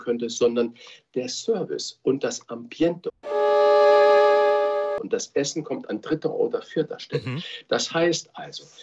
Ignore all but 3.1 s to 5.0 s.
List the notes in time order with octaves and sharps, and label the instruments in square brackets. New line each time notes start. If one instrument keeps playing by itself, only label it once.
[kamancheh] G#4 D5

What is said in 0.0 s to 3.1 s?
könnte, sondern der Service und das Ambiente.